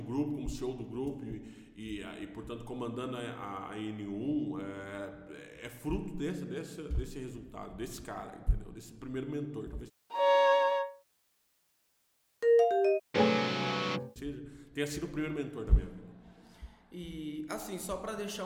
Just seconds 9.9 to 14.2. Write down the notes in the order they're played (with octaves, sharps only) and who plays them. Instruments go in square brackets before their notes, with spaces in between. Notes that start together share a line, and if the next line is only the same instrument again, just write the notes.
[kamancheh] C#5 A#5
[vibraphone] A#4
F5
G4
D#5
[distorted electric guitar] G2 F#3 [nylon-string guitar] C3 A3 G#4 [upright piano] B4 C#5 G#5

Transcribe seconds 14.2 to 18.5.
seja, tenha sido o primeiro mentor da minha vida. E assim, só para deixar